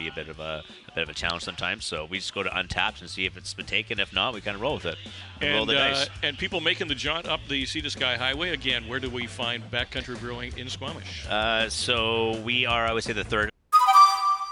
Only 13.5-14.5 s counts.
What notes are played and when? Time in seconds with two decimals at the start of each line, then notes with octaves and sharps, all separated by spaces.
13.73 D#6
13.80 B5
13.87 G5
13.94 D6